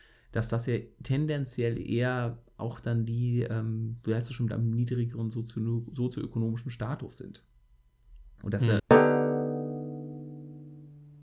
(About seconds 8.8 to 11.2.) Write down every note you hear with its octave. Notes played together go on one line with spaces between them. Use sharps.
D3 B3 D#4 G4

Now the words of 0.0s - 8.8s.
dass das ja tendenziell eher auch dann die, ähm, du hast ja schon mit einem niedrigeren sozio sozioökonomischen Status sind. Und dass, ja,